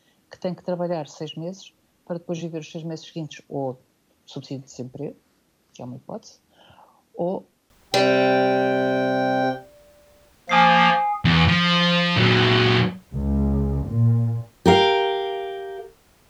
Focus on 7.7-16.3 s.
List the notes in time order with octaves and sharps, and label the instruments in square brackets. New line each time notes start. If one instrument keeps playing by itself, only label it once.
[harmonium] C3 G5 [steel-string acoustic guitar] G3
[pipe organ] F3 A#3 [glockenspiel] G#5 D#6 C7
[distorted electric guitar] E2
F3
A#2 F#3
[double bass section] C#2
A#2
[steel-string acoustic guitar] G4 A#4 F5